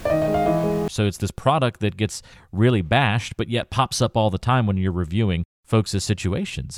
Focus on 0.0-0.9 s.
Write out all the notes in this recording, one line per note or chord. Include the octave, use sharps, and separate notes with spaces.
D5
D#3 D#5
D#5
G#3
F5
E3 D#5
G#3